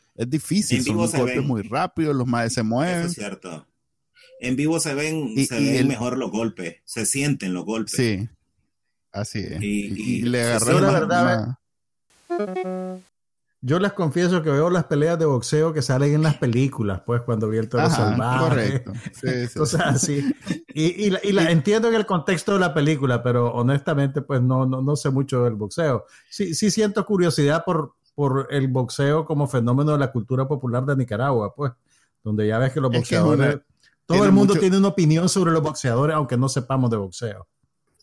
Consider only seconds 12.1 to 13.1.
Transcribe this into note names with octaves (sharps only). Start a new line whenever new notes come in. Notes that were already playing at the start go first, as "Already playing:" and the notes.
F4
G#3
F#3
F#4
F#3